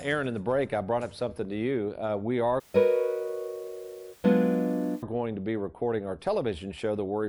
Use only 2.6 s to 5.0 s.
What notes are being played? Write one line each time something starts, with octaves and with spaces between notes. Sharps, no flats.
F#4 A#4 B4 C#5 D#5
F#3 G#3 B3 D4 F4 D#5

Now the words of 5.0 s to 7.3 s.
going to be recording our television show, The Worry